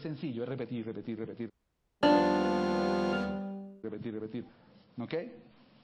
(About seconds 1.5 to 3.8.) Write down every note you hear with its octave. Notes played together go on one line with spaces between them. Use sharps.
D#2 F3 G3 B3 D4 F6